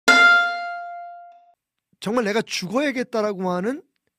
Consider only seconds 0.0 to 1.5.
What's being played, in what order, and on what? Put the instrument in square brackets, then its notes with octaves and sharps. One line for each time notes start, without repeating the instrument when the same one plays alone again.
[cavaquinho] F5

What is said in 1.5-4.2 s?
정말 내가 죽어야겠다라고 하는